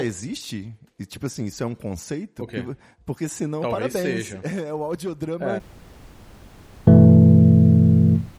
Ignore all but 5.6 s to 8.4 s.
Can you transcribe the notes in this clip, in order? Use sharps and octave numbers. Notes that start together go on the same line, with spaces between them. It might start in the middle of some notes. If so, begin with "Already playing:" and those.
G2 B2 E3 A3